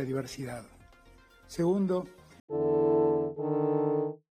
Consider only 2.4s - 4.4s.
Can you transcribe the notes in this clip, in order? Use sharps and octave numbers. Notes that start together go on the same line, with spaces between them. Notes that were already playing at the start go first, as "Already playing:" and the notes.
E2 D3 E4 A4
D3 D#3 A4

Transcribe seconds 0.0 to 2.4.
diversidad. Segundo,